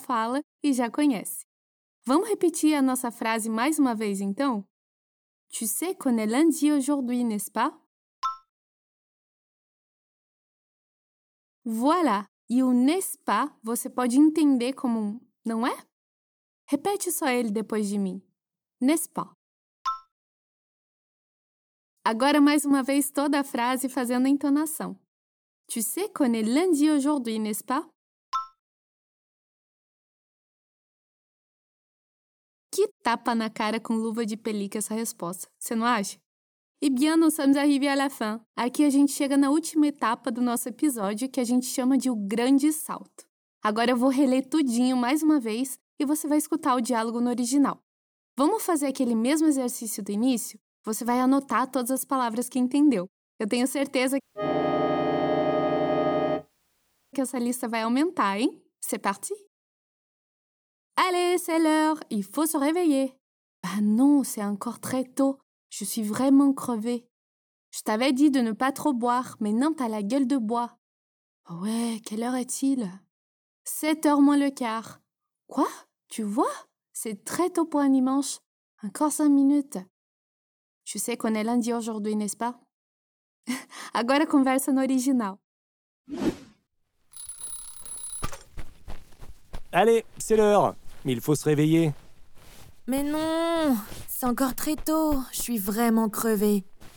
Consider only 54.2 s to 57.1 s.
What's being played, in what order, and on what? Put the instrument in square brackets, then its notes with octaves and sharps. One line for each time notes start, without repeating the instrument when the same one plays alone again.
[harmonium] F2 D3 D#3 G#4 D#5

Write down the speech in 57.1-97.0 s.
que essa lista vai aumentar, hein? C'est parti? Allez, c'est l'heure, il faut se réveiller. Ah non, c'est encore très tôt. Je suis vraiment crevée. Je t'avais dit de ne pas trop boire, mais non, t'as la gueule de bois. Ouais, quelle heure est-il? 7 heures moins le quart. Quoi? Tu vois? C'est très tôt pour un dimanche. Encore cinq minutes. Tu sais qu'on est lundi aujourd'hui, n'est-ce pas? Agora conversa no original. Allez, c'est l'heure. Il faut se réveiller. Mais non, c'est encore très tôt. Je suis vraiment crevée.